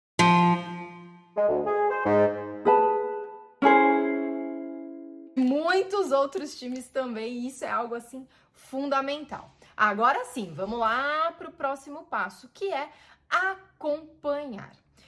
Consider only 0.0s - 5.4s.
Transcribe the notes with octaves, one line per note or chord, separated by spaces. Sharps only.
F3
G#3
D2
G#4
C5
G#2
G#4 B4 A5
C#4 E4 G#4 C5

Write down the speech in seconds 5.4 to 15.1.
muitos outros times também. Isso é algo algo assim fundamental. Agora sim, vamos lá para o próximo passo, que é acompanhar.